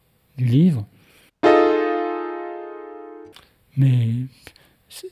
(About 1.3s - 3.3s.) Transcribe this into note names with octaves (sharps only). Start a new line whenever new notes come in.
D#4 F4 G#4 A4 D#5